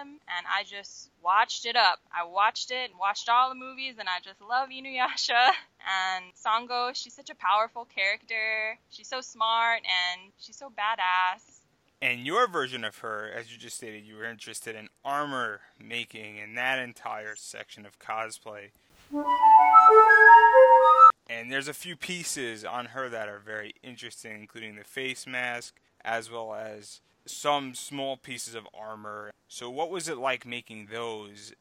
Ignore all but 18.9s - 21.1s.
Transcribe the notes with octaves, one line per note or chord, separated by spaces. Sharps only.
D4
B5
A5
F#5
E6
A4
G#6
A#5
C5
A#5
D#6
E6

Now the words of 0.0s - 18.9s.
and I just watched it up. I watched it, and watched all the movies, and I just love Inuyasha. And Sango, she's such a powerful character. She's so smart and she's so badass. And your version of her, as you just stated, you were interested in armor making and that entire section of cosplay.